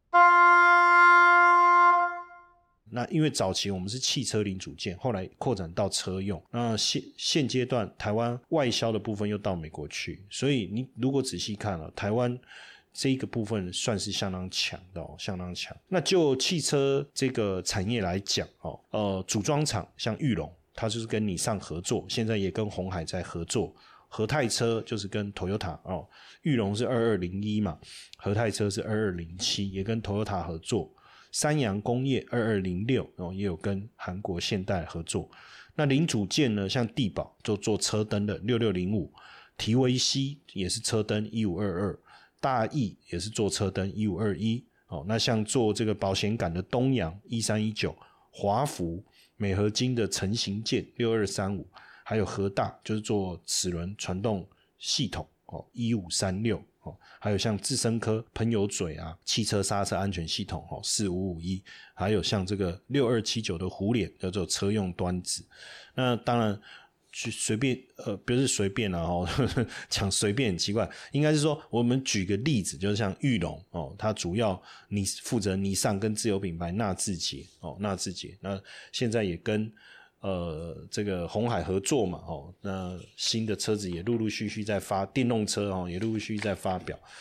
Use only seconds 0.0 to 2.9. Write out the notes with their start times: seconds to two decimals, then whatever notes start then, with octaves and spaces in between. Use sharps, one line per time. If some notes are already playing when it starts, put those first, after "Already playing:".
0.14 F4 F5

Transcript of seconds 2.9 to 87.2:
那因为早期我们是汽车零组件，后来扩展到车用。那现现阶段台湾外销的部分又到美国去，所以你如果仔细看了台湾。这一个部分算是相当强的哦，相当强。那就汽车这个产业来讲哦，呃，组装厂像玉龙，它就是跟你上合作，现在也跟红海在合作。和泰车就是跟 Toyota 哦，玉龙是二二零一嘛，和泰车是二二零七，也跟 Toyota 合作。三洋工业二二零六哦，也有跟韩国现代合作。那零组件呢，像地宝就做车灯的六六零五，提维西也是车灯一五二二。大益也是做车灯一五二一。哦，那像做这个保险杆的东阳一三一九，华福美合金的成型件六二三五，还有和大就是做齿轮传动系统哦一五三六。哦，还有像智深科喷油嘴啊，汽车刹车安全系统哦四五五一，还有像这个六二七九的虎脸叫做车用端子，那当然。去随便呃，不是随便了哦，讲随便很奇怪，应该是说我们举个例子，就是像玉龙哦，它主要你负责尼桑跟自有品牌纳智捷哦，纳智捷那现在也跟呃这个红海合作嘛哦，那新的车子也陆陆续续在发电动车哦，也陆陆续续在发表，